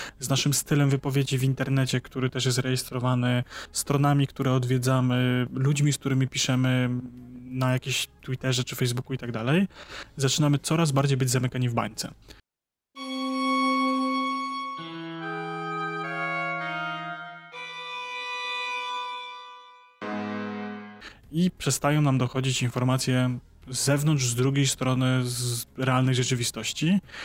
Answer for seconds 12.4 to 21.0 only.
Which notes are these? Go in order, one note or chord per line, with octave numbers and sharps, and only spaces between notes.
C4 C#6
E3
G#4 G5
C#5 F5
D#4
B4 D6
G#2 G#3 B3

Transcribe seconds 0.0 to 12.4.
z naszym stylem wypowiedzi w internecie, który też jest rejestrowany, stronami, które odwiedzamy, ludźmi, z którymi piszemy na jakieś Twitterze czy Facebooku i tak dalej. Zaczynamy coraz bardziej być zamykani w bańce